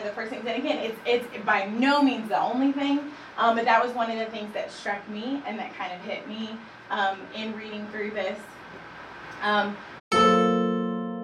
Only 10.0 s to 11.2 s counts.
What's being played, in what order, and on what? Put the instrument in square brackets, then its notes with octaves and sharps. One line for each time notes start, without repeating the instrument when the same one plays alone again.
[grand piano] F#3 A#3 F4 C5 [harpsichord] A4